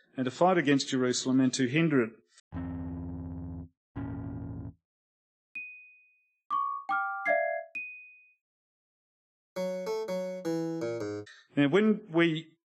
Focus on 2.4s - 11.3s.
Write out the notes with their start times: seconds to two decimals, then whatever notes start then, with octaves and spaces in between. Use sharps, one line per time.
2.52 G1 E2 C4
3.96 G#1 E2 A#2 C#4
5.55 D#7
6.51 C#6 D6
6.89 G5 D6 F6
7.26 D5 E5 F5 G#6 C7
7.75 D#7
9.56 F#3
9.87 A3
10.08 F#3
10.45 E3
10.82 A#2
11.01 G#2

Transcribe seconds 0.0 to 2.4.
and to fight against Jerusalem and to hinder it.